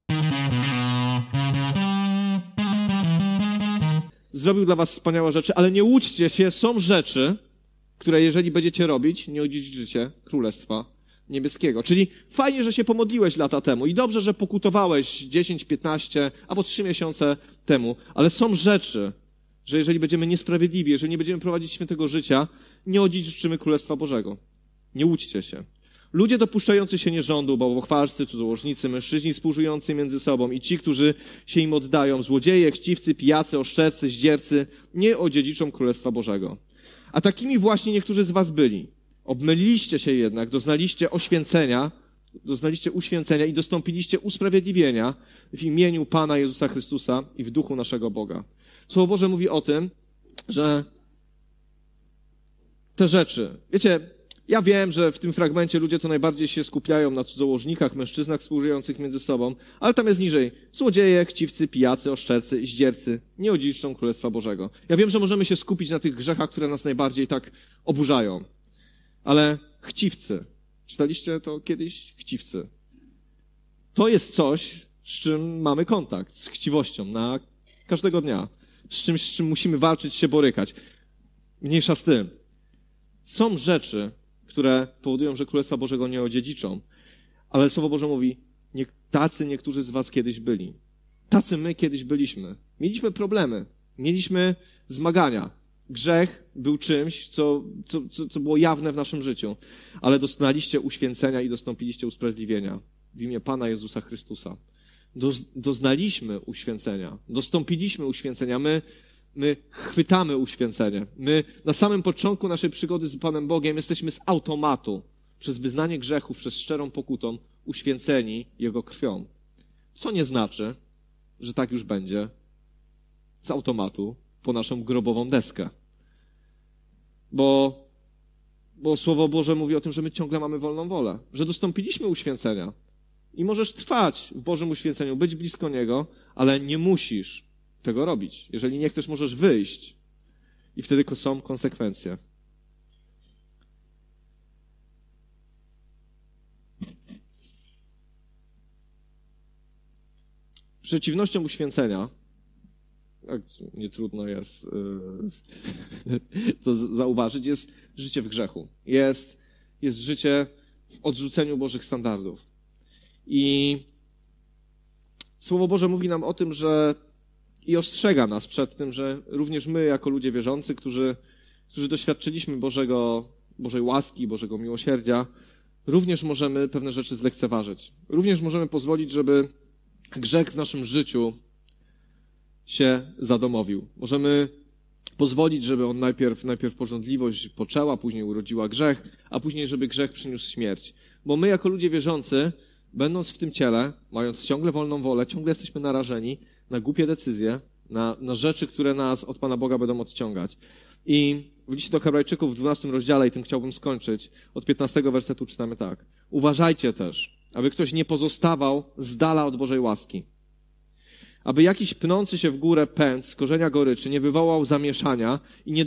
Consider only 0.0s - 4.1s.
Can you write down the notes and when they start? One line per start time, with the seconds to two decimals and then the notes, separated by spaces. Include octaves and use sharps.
0.10 D#3
0.22 D#3
0.31 C#3
0.51 B2
0.63 C#3
0.72 B2
1.34 C#3
1.54 C#3
1.75 G3
2.58 G#3
2.67 G3
2.73 G#3
2.89 G3
3.04 E3
3.19 G3
3.40 G#3
3.61 G#3
3.81 D#3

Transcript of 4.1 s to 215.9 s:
zrobił dla was wspaniałe rzeczy, ale nie łudźcie się, są rzeczy, które jeżeli będziecie robić, nie odziedziczycie Królestwa Niebieskiego. Czyli fajnie, że się pomodliłeś lata temu i dobrze, że pokutowałeś 10, 15 albo 3 miesiące temu, ale są rzeczy, że jeżeli będziemy niesprawiedliwi, jeżeli nie będziemy prowadzić świętego życia, nie odziedziczymy Królestwa Bożego. Nie łudźcie się. Ludzie dopuszczający się nierządu, bałwochwalscy, cudzołożnicy, mężczyźni współżyjący między sobą i ci, którzy się im oddają, złodzieje, chciwcy, pijacy, oszczercy, zdziercy, nie odziedziczą Królestwa Bożego. A takimi właśnie niektórzy z was byli. Obmyliliście się jednak, doznaliście oświęcenia, doznaliście uświęcenia i dostąpiliście usprawiedliwienia w imieniu Pana Jezusa Chrystusa i w duchu naszego Boga. Słowo Boże mówi o tym, że te rzeczy, wiecie, ja wiem, że w tym fragmencie ludzie to najbardziej się skupiają na cudzołożnikach, mężczyznach współżyjących między sobą, ale tam jest niżej. Złodzieje, chciwcy, pijacy, oszczercy, zdziercy nie odziedziczą Królestwa Bożego. Ja wiem, że możemy się skupić na tych grzechach, które nas najbardziej tak oburzają. Ale chciwcy. Czytaliście to kiedyś? Chciwcy. To jest coś, z czym mamy kontakt, z chciwością na każdego dnia. Z czymś, z czym musimy walczyć, się borykać. Mniejsza z tym. Są rzeczy, które powodują, że Królestwa Bożego nie odziedziczą. Ale Słowo Boże mówi, nie, tacy niektórzy z was kiedyś byli. Tacy my kiedyś byliśmy. Mieliśmy problemy. Mieliśmy zmagania. Grzech był czymś, co, co, co, co było jawne w naszym życiu. Ale dostaliście uświęcenia i dostąpiliście usprawiedliwienia w imię Pana Jezusa Chrystusa. doznaliśmy uświęcenia. Dostąpiliśmy uświęcenia. My my chwytamy uświęcenie. My na samym początku naszej przygody z Panem Bogiem jesteśmy z automatu, przez wyznanie grzechów, przez szczerą pokutą, uświęceni Jego krwią. Co nie znaczy, że tak już będzie z automatu po naszą grobową deskę. Bo, bo Słowo Boże mówi o tym, że my ciągle mamy wolną wolę, że dostąpiliśmy uświęcenia. I możesz trwać w Bożym uświęceniu, być blisko Niego, ale nie musisz tego robić. Jeżeli nie chcesz, możesz wyjść. I wtedy są konsekwencje. Przeciwnością uświęcenia, jak nie trudno jest yy, to zauważyć, jest życie w grzechu. Jest, jest życie w odrzuceniu Bożych standardów. I Słowo Boże mówi nam o tym, że i ostrzega nas przed tym, że również my, jako ludzie wierzący, którzy, którzy doświadczyliśmy Bożego, Bożej łaski, Bożego miłosierdzia, również możemy pewne rzeczy zlekceważyć. Również możemy pozwolić, żeby grzech w naszym życiu się zadomowił. Możemy pozwolić, żeby on najpierw, najpierw porządliwość poczęła, później urodziła grzech, a później, żeby grzech przyniósł śmierć. Bo my, jako ludzie wierzący, będąc w tym ciele, mając ciągle wolną wolę, ciągle jesteśmy narażeni na głupie decyzje, na, na rzeczy, które nas od Pana Boga będą odciągać. I w liście do Hebrajczyków w 12 rozdziale, i tym chciałbym skończyć, od 15 wersetu czytamy tak. Uważajcie też, aby ktoś nie pozostawał z dala od Bożej łaski. Aby jakiś pnący się w górę pęd z korzenia goryczy nie wywołał zamieszania i nie